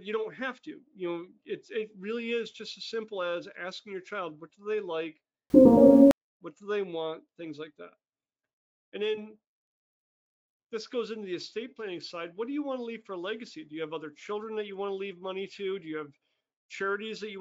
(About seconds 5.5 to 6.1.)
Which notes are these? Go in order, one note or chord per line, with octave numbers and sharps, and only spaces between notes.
C4
A#3
C#4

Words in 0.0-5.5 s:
you don't have to. You know, it's it really is just as simple as asking your child what do they like,